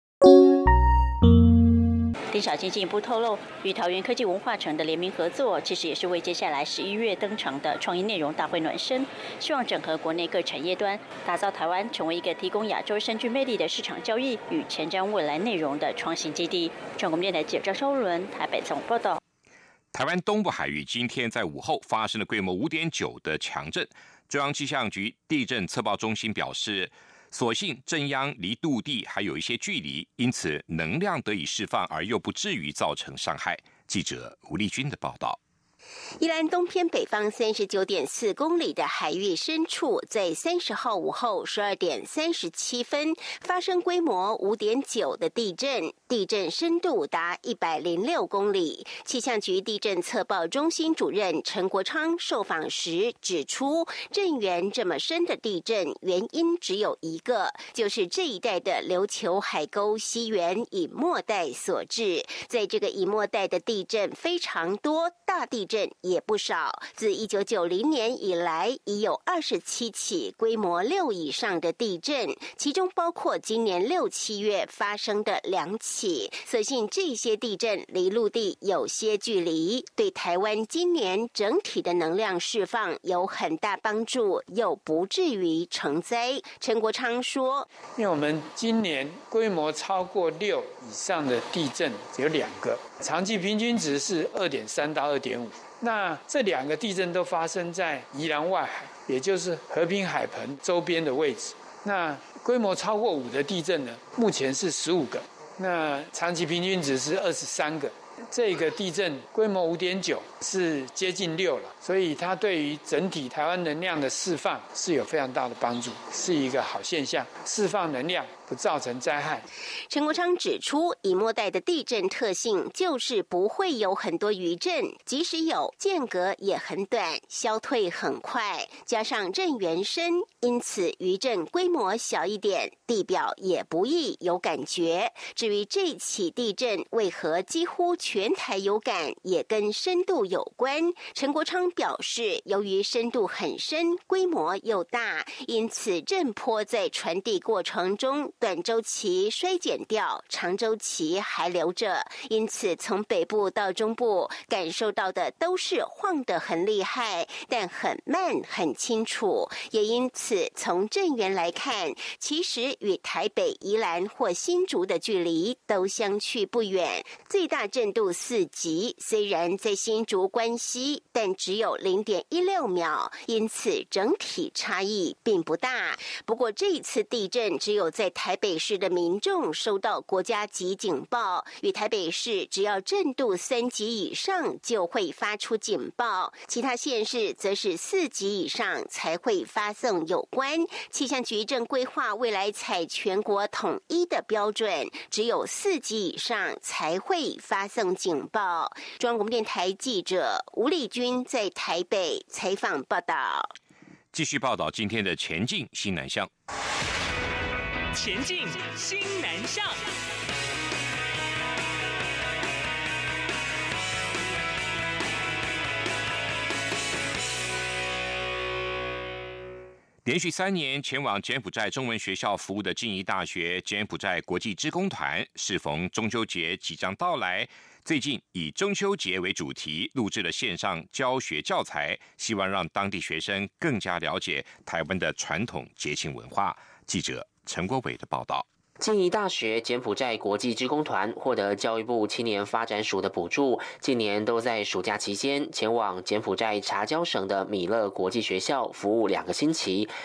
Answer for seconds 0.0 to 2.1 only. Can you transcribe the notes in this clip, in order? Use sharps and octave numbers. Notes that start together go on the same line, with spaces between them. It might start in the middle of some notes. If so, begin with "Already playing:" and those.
C#4 F#4 C#5
B1 A#5
F2 A#3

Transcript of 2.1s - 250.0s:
丁小金进一步透露，与桃园科技文化城的联名合作，其实也是为接下来十一月登场的创意内容大会暖身。希望整合国内各产业端，打造台湾成为一个提供亚洲深具魅力的市场交易与前瞻未来内容的创新基地。中国电台记者张收伦台北总报道。台湾东部海域今天在午后发生了规模五点九的强震，中央气象局地震测报中心表示，所幸镇央离陆地还有一些距离，因此能量得以释放，而又不至于造成伤害。记者吴丽君的报道。宜兰东偏北方三十九点四公里的海域深处，在三十号午后十二点三十七分发生规模五点九的地震，地震深度达一百零六公里。气象局地震测报中心主任陈国昌受访时指出，震源这么深的地震原因只有一个，就是这一带的琉球海沟西缘以末带所致。在这个以末带的地震非常多，大地震。也不少。自一九九零年以来，已有二十七起规模六以上的地震，其中包括今年六七月发生的两起。所幸这些地震离陆地有些距离，对台湾今年整体的能量释放有很大帮助，又不至于成灾。陈国昌说：“因为我们今年规模超过六以上的地震有两个，长期平均值是二点三到二点五。”那这两个地震都发生在宜兰外海，也就是和平海盆周边的位置。那规模超过五的地震呢？目前是十五个，那长期平均值是二十三个。这个地震规模五点九，是接近六了，所以它对于整体台湾能量的释放是有非常大的帮助，是一个好现象。释放能量不造成灾害。陈国昌指出，以末代的地震特性就是不会有很多余震，即使有，间隔也很短，消退很快，加上震源深，因此余震规模小一点，地表也不易有感觉。至于这起地震为何几乎全台有感，也跟深度有关。陈国昌表示，由于深度很深，规模又大，因此震波在传递过程中短周期衰减掉，长周期还留着。因此，从北部到中部感受到的都是晃得很厉害，但很慢、很清楚。也因此，从震源来看，其实与台北、宜兰或新竹的距离都相去不远。最大震。度四级，虽然在新竹关西，但只有零点一六秒，因此整体差异并不大。不过这一次地震只有在台台北市的民众收到国家级警报，与台北市只要震度三级以上就会发出警报，其他县市则是四级以上才会发送有关。气象局正规划未来采全国统一的标准，只有四级以上才会发送。警报！中央广播电台记者吴丽君在台北采访报道。继续报道今天的前进新南向。前进新南向。连续三年前往柬埔寨中文学校服务的静宜大学柬埔寨国际职工团，适逢中秋节即将到来，最近以中秋节为主题录制了线上教学教材，希望让当地学生更加了解台湾的传统节庆文化。记者陈国伟的报道。静宜大学柬埔寨国际职工团获得教育部青年发展署的补助，近年都在暑假期间前往柬埔寨查交省的米勒国际学校服务两个星期。